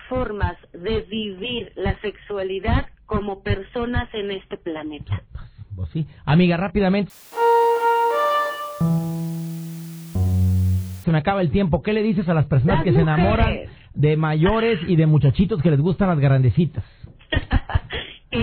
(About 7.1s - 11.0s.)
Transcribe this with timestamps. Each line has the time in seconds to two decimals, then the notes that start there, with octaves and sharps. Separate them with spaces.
7.34 A#4
7.78 A#4
8.12 D5
8.81 E3
10.15 F#2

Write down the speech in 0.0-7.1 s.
formas de vivir la sexualidad como personas en este planeta. Pues sí. Amiga, rápidamente